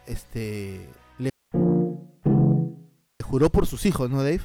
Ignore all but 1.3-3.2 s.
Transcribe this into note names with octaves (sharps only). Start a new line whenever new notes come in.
D3 F3 A#3 C#4
C#3 E3 G#3 B3